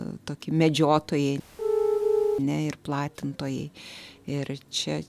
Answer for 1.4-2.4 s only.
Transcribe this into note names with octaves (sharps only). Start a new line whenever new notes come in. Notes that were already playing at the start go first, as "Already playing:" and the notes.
G#4 A4
G#4 A4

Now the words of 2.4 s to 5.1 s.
ne, ir platintojai. Ir čia,